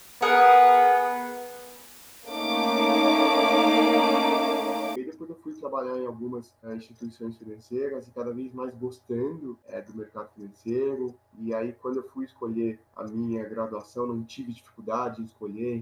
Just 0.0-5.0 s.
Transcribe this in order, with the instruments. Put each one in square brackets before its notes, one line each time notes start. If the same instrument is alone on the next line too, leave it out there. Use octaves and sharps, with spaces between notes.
[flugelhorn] B3 [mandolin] G#4 A#4 F#5
[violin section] A3 A#3 C#4 D#4 D6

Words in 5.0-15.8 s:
E depois eu fui trabalhar em algumas é, instituições financeiras e cada vez mais gostando é, do mercado financeiro. E aí quando eu fui escolher a minha graduação, não tive dificuldade em escolher, em